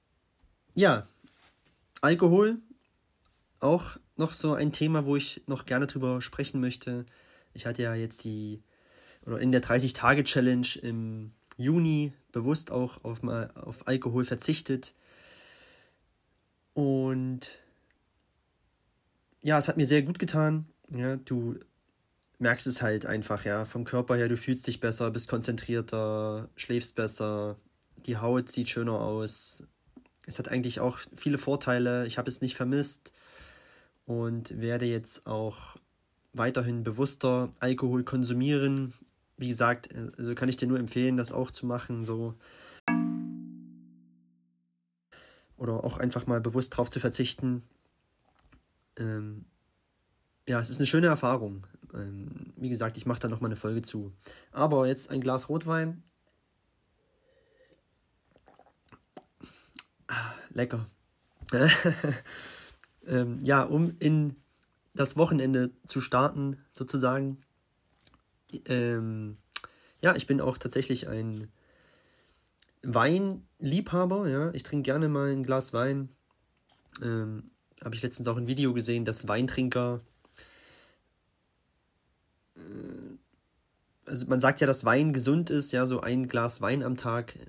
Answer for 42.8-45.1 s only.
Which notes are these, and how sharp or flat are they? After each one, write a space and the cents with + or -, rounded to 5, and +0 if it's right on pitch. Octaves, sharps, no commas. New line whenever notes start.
F3 +0 B3 -40 D4 +0